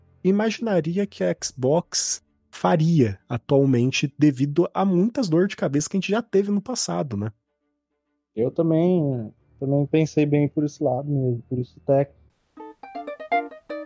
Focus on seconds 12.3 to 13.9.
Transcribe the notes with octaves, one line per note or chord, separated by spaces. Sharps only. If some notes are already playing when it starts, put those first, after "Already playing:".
D#4 A4
G5
D4 A4 F5
D5
D#5
D4 F4 A#4 F5
D#5
D#4 D5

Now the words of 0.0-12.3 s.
imaginaria que a Xbox faria atualmente devido a muitas dores de cabeça que a gente já teve no passado, né? Eu também, também pensei bem por esse lado mesmo, por isso até